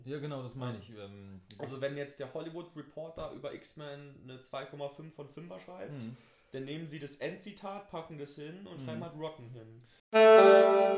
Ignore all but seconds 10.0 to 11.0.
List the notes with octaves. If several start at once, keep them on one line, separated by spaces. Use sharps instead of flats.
A3
G3